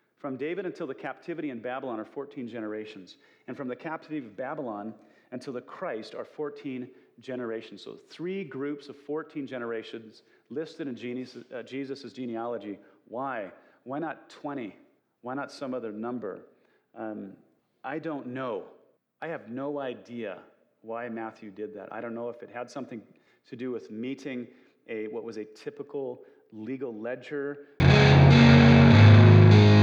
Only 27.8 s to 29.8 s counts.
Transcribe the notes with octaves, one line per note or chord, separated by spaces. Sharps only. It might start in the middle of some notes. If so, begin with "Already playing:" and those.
Already playing: F2 C#3
G#3
A#3
G#2 D#3
G#3